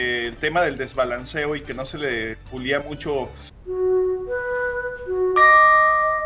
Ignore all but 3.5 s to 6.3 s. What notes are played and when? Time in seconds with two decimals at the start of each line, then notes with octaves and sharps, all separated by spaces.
3.67 F#4
4.28 B4
5.07 F#4
5.36 D#5 D6 A#6